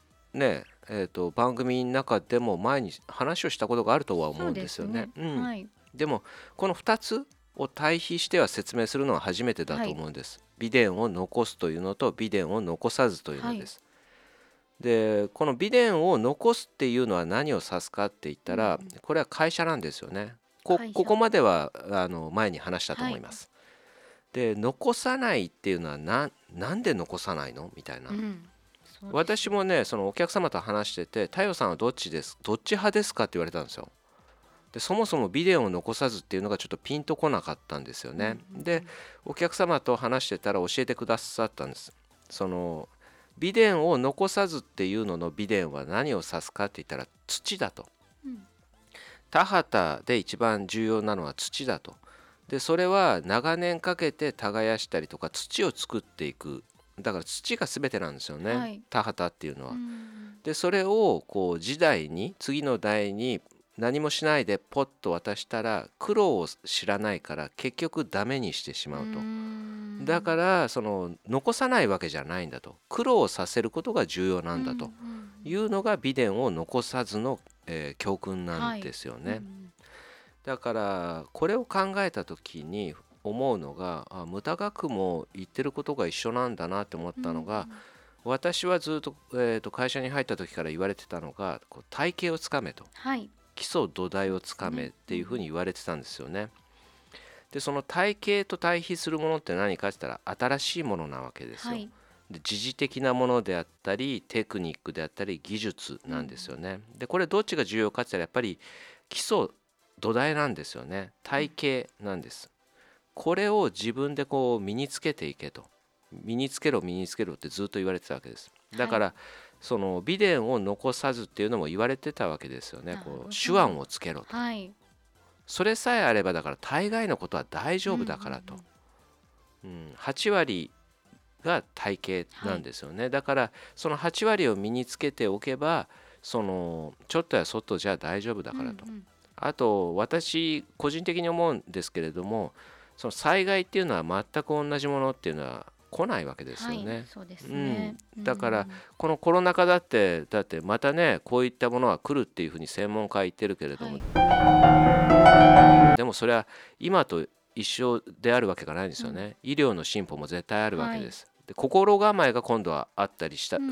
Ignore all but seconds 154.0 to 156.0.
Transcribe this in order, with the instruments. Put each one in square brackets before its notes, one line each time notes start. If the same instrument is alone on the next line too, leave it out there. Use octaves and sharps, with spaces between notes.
[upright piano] F3 G5
F#5
D#2
F#5
D#2 F5
F3
F3 E5
F#5
D#2
G5
D#2 F#5
D3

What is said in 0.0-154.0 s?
ねえー、と番組の中でも前に話をしたことがあるとは思うんですよね。そうですうん。はい。でも この2つを対比しては説明するのは初めてだと思うんです。美伝を残すというのと美伝を残さずというのです。でこの美伝を残すっていうのは何を指すかって言ったら、うんこれは会社なんですよね。こここまではあの前に話したと思います。で残さないっていうのはななんで残さないの？みたいな。うん私もねそのお客様と話してて「太陽さんはどっちです？どっち派ですか?」って言われたんですよ。でそもそもビデオを残さずっていうのがちょっとピンとこなかったんですよね。うんでお客様と話してたら教えてくださったんです。その美伝を残さずっていうのの美伝は何を指すかって言ったら土だと。うん田畑で一番重要なのは土だと。でそれは長年かけて耕したりとか土を作っていくだから土が全てなんですよね、はい田畑っていうのは。うんでそれをこう時代に次の代に何もしないでポッと渡したら苦労を知らないから結局ダメにしてしまうと。ん。だからその残さないわけじゃないんだと。苦労させることが重要なんだと。いうのが美伝を残さずの、えー教訓なんですよね。うんだからこれを考えた時に思うのがあ無駄学も言ってることが一緒なんだなって思ったのが、私はずっと,、えーと会社に入った時から言われてたのがこう体系をつかめと。はい基礎土台をつかめっていうふうに言われてたんですよね。でその体系と対比するものって何かって言ったら新しいものなわけですよ。はいで時事的なものであったりテクニックであったり技術なんですよね。でこれどっちが重要かって言ったらやっぱり基礎土台なんですよね体系なんです。これを自分でこう身につけていけと身につけろ身につけろってずっと言われてたわけです。だから、その美伝を残さずっていうのも言われてたわけですよね。こう手腕をつけろと。はい。それさえあればだから大概のことは大丈夫だからと。うん、8割 が体系なんですよね、だからその8割を身につけておけば そのちょっとや外じゃ大丈夫だからと、うんうん。あと私個人的に思うんですけれどもその災害っていうのは全く同じものっていうのは来ないわけですよね、はい、そうですね、うん。だからこのコロナ禍だってだってまたねこういったものは来るっていうふうに専門家は言ってるけれども、はい。